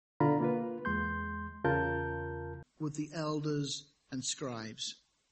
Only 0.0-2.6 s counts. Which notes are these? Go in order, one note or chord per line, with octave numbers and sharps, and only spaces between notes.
B2 D3 F4 A#5 B5
A#3 F4 B4
E2 G#3 C6 G6
E2 C#3 F4 A#4 A5 G6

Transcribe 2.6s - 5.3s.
with the elders and scribes.